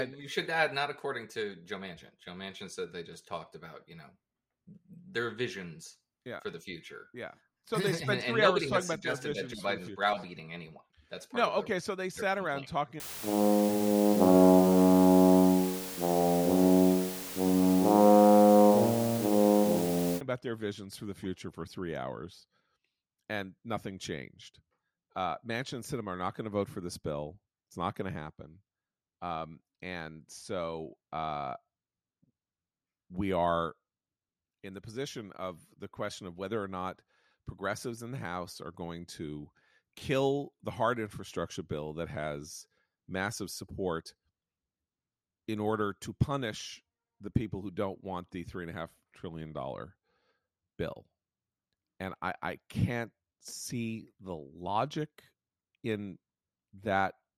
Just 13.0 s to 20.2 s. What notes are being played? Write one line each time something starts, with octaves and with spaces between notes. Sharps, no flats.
G#2
G#2
F#2
F#2
F2
F#2
F#2
G#2
A#2
G#2
F2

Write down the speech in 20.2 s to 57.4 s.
about their visions for the future for three hours, and nothing changed. Uh, Manchin and Sinema are not going to vote for this bill. It's not going to happen. Um, and so uh, we are in the position of the question of whether or not progressives in the House are going to kill the hard infrastructure bill that has massive support in order to punish the people who don't want the three and a half trillion dollar bill. And I, I can't see the logic in that